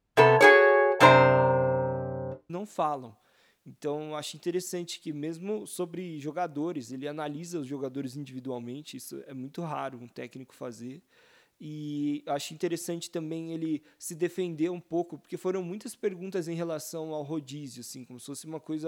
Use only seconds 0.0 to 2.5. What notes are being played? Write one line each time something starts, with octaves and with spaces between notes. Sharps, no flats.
C3 B3 A4
F#4 G#4 C#5
F#2 C3 D4 C5 A#5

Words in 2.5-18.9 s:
não falam. Então, acho interessante que, mesmo sobre jogadores, ele analisa os jogadores individualmente, isso é muito raro um técnico fazer. E acho interessante também ele se defender um pouco, porque foram muitas perguntas em relação ao rodízio, assim, como se fosse uma coisa